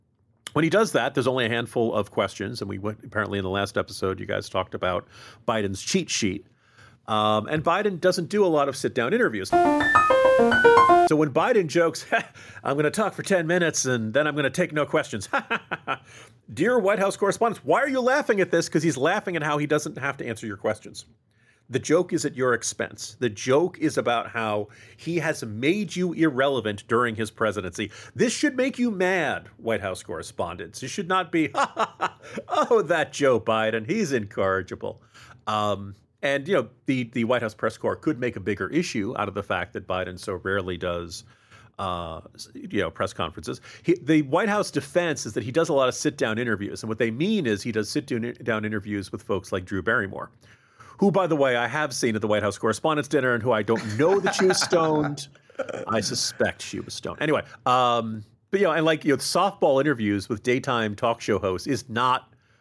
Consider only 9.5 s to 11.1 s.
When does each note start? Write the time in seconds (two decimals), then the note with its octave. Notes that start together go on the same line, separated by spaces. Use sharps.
9.53 F4
9.65 D4
9.80 A6
9.95 D#6
10.10 C5
10.25 C5
10.39 A#3
10.52 F#6
10.64 A#4
10.77 C6
10.89 F4